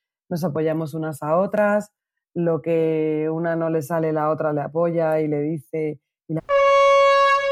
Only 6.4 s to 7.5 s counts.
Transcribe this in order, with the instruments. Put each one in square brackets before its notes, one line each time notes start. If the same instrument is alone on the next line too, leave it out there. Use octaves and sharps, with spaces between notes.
[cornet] C#5